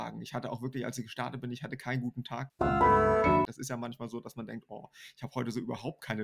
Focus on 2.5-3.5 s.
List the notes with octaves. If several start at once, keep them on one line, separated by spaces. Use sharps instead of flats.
D#1 C#2 F4 F#5 E6
C#2 G2 A3 B3 E4 B5
F#1 D#2 F#3 D4 E5 C#7